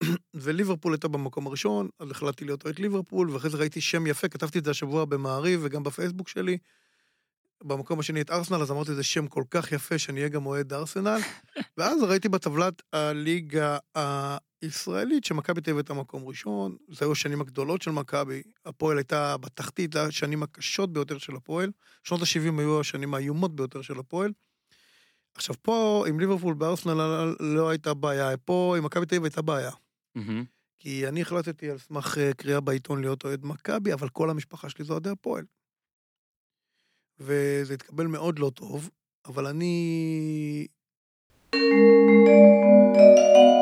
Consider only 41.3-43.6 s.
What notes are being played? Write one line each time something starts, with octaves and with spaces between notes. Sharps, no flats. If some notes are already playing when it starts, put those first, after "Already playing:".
C#4 A#4
G#3
C#4
G#3
G#3 D5
G#3
B3
F#4
D5
F#4 D#5
F#4 F5
B3 F#5